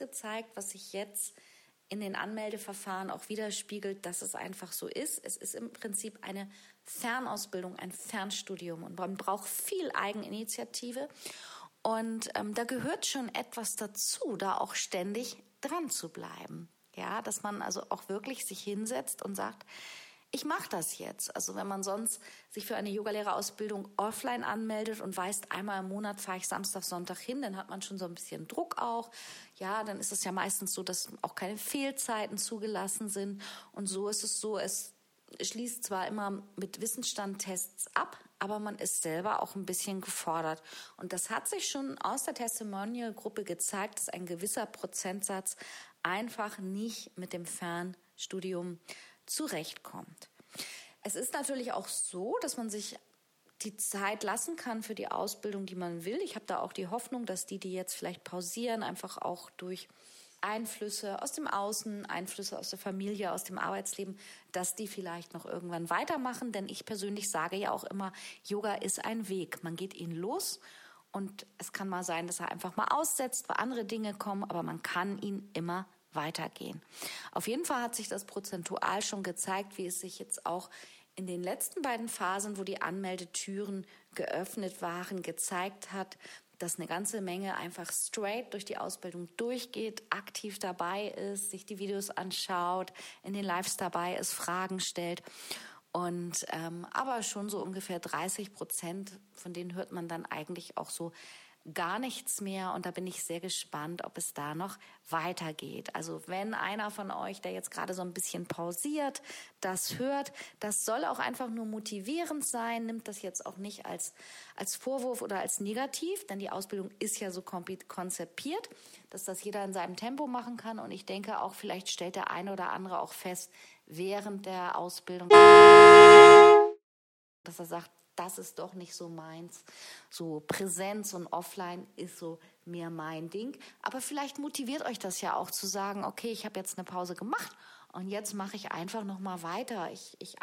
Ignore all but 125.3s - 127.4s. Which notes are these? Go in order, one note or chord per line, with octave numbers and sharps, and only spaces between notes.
F4 G#4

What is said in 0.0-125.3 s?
gezeigt, was ich jetzt in den Anmeldeverfahren auch widerspiegelt, dass es einfach so ist. Es ist im Prinzip eine Fernausbildung, ein Fernstudium und man braucht viel Eigeninitiative. Und ähm, da gehört schon etwas dazu, da auch ständig dran zu bleiben. Ja, dass man also auch wirklich sich hinsetzt und sagt, ich mache das jetzt. Also wenn man sonst sich für eine Yogalehrerausbildung offline anmeldet und weiß, einmal im Monat fahre ich Samstag, Sonntag hin, dann hat man schon so ein bisschen Druck auch. Ja, dann ist es ja meistens so, dass auch keine Fehlzeiten zugelassen sind. Und so ist es so, es schließt zwar immer mit Wissensstandtests ab, aber man ist selber auch ein bisschen gefordert. Und das hat sich schon aus der Testimonial-Gruppe gezeigt, dass ein gewisser Prozentsatz einfach nicht mit dem Fernstudium zurechtkommt. Es ist natürlich auch so, dass man sich die Zeit lassen kann für die Ausbildung, die man will. Ich habe da auch die Hoffnung, dass die, die jetzt vielleicht pausieren, einfach auch durch Einflüsse aus dem Außen, Einflüsse aus der Familie, aus dem Arbeitsleben, dass die vielleicht noch irgendwann weitermachen. Denn ich persönlich sage ja auch immer, Yoga ist ein Weg. Man geht ihn los und es kann mal sein, dass er einfach mal aussetzt, weil andere Dinge kommen, aber man kann ihn immer weitergehen. Auf jeden Fall hat sich das prozentual schon gezeigt, wie es sich jetzt auch in den letzten beiden Phasen, wo die Anmeldetüren geöffnet waren, gezeigt hat, dass eine ganze Menge einfach straight durch die Ausbildung durchgeht, aktiv dabei ist, sich die Videos anschaut, in den Lives dabei ist, Fragen stellt. Und ähm, aber schon so ungefähr 30 Prozent, von denen hört man dann eigentlich auch so gar nichts mehr und da bin ich sehr gespannt, ob es da noch weitergeht. Also wenn einer von euch, der jetzt gerade so ein bisschen pausiert, das hört, das soll auch einfach nur motivierend sein, nimmt das jetzt auch nicht als, als Vorwurf oder als negativ, denn die Ausbildung ist ja so konzipiert, dass das jeder in seinem Tempo machen kann und ich denke auch, vielleicht stellt der eine oder andere auch fest, während der Ausbildung,